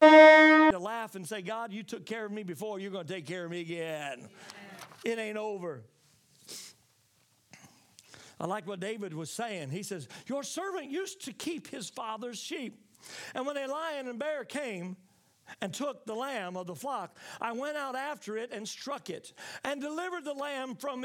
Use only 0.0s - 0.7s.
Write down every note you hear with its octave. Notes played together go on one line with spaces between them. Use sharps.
D#4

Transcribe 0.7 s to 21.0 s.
to laugh and say, God, you took care of me before, you're going to take care of me again. It ain't over. I like what David was saying. He says, Your servant used to keep his father's sheep. And when a lion and bear came, and took the lamb of the flock. I went out after it and struck it and delivered the lamb from